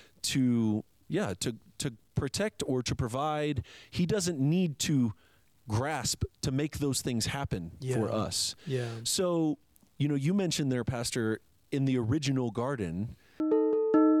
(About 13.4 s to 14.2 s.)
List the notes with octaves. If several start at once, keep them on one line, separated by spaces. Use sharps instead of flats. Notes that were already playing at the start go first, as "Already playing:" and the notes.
Already playing: D#4
A4
A4
D#4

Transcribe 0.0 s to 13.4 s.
to yeah to to protect or to provide. He doesn't need to grasp to make those things happen Yeah. for us. Yeah. So you know, you mentioned there, Pastor, in the original garden,